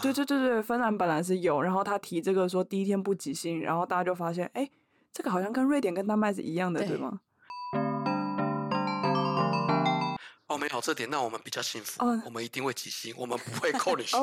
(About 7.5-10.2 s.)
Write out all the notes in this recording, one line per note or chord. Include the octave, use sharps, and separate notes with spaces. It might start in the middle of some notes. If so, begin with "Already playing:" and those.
Already playing: B5
D3 A3 C4
G3 D4 B5
D3 A3 D4
G3 D4 C6
A5
D3 G3 C4 B5
D6
C6
D3 F3 A3 C6
B5
D3 F3 B3 D4 A5
G5
B5